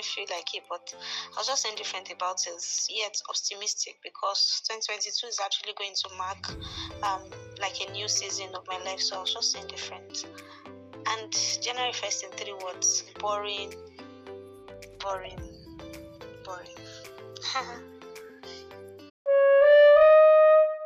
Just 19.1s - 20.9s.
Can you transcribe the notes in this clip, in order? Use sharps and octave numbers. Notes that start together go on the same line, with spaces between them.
C#5
D5
D#5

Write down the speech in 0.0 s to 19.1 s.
feel like it. But I was just indifferent about it, yet optimistic because 2022 is actually going to mark um like a new season of my life. So I was just indifferent. And January 1st in three words: boring, boring, boring.